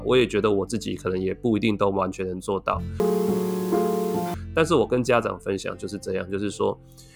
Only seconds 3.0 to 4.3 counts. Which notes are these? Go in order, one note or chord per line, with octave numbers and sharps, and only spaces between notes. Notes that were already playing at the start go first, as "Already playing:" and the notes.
Already playing: F#3 A3 F4 G#4
F#3
A3 F4 G#4
F3